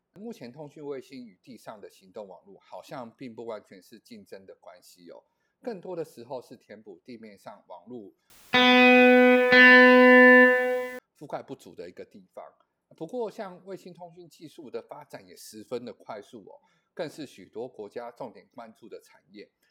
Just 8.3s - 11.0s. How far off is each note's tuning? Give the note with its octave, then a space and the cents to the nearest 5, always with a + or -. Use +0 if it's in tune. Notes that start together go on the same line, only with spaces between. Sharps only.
B3 +20
B3 +30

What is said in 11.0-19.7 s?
覆盖不足的一个地方。不过，像卫星通讯技术的发展也十分的快速哦，更是许多国家重点关注的产业。